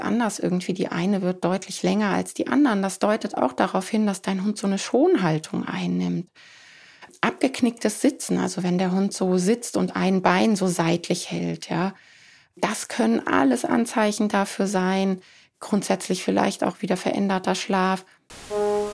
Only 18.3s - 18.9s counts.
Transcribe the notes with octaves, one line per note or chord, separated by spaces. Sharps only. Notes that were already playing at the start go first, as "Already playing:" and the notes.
G#3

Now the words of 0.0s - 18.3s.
anders. Irgendwie die eine wird deutlich länger als die anderen. Das deutet auch darauf hin, dass dein Hund so eine Schonhaltung einnimmt. Abgeknicktes Sitzen, also wenn der Hund so sitzt und ein Bein so seitlich hält, ja. Das können alles Anzeichen dafür sein, grundsätzlich vielleicht auch wieder veränderter Schlaf.